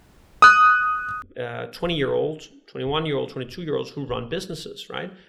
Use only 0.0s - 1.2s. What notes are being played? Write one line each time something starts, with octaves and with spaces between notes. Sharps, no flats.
D#6 F#6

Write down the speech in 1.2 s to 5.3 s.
uh, 20 year olds 21 year olds 22 year olds who run businesses right